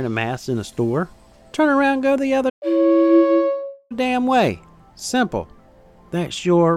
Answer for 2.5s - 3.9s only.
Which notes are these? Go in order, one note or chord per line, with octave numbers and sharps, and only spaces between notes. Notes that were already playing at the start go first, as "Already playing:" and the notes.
E4 C#5